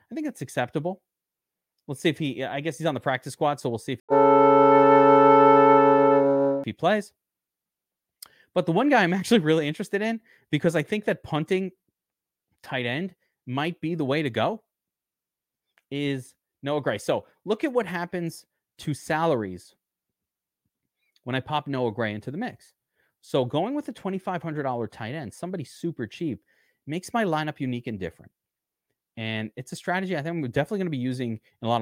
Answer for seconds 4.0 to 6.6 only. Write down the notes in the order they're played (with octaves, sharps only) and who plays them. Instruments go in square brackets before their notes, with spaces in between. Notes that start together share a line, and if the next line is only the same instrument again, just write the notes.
[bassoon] C#3 [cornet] A4